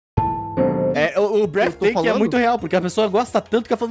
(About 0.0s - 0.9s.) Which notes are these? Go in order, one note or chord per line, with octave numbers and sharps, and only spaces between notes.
G#2 E3 A5
D#2 B2 D3 F#3 G#3 C5